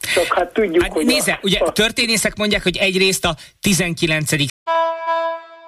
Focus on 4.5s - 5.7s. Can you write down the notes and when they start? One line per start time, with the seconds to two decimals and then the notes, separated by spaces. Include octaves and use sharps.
4.67 E4
5.07 E4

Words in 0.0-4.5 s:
csak hát tudjuk, hát hogy... Nézze, a, ugye a... történészek mondják, hogy egyrészt a 19.